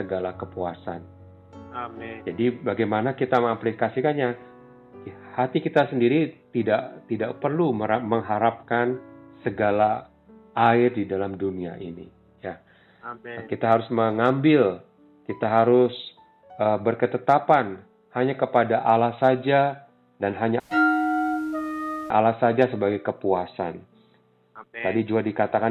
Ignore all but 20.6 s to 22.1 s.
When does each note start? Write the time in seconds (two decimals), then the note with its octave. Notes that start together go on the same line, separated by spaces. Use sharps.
20.71 D#4 E5 F#5 F6
21.54 D#5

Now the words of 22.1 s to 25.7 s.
Allah saja sebagai kepuasan. Amin. Tadi juga dikatakan